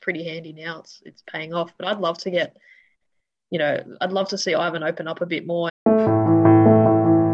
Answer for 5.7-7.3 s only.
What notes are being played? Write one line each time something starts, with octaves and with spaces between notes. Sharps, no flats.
A3
A2
E3
A2
A3
A2
E3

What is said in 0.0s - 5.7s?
pretty handy now. It's it's paying off. But I'd love to get, you know, I'd love to see Ivan open up a bit more,